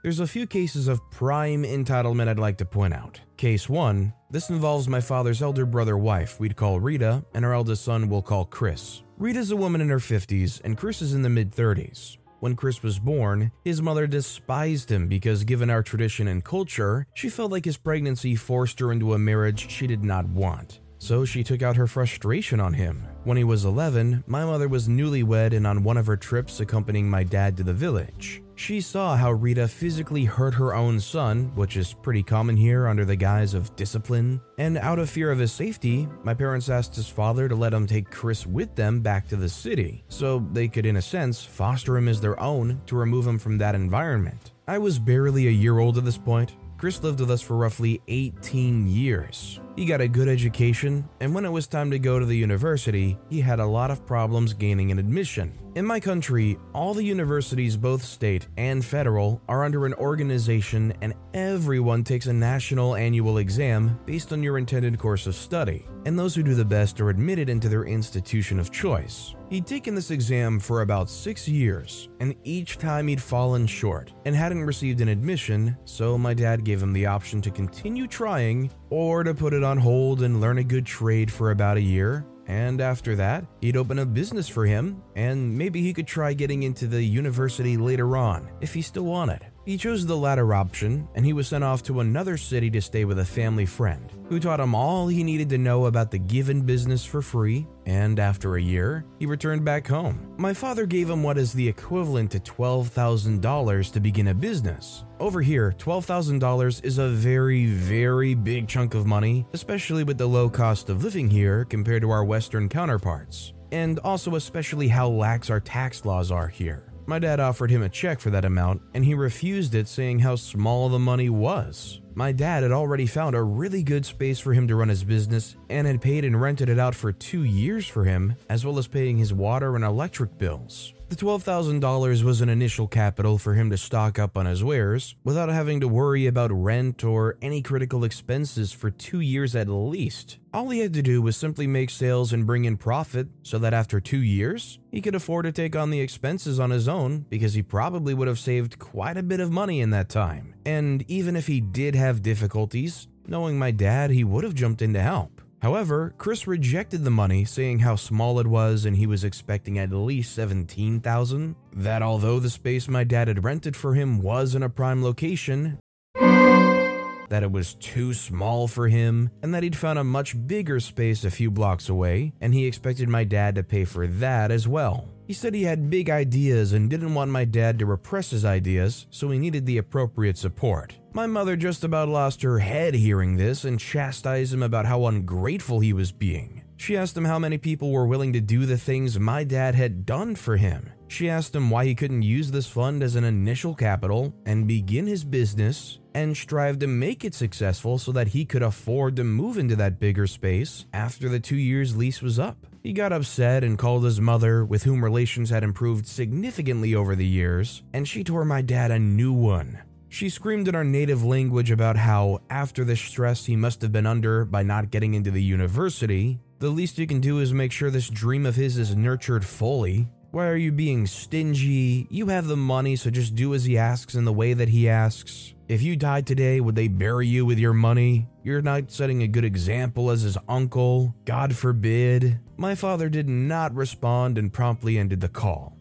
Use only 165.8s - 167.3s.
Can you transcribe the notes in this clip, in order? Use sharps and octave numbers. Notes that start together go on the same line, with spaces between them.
F#3 B3 D4 C5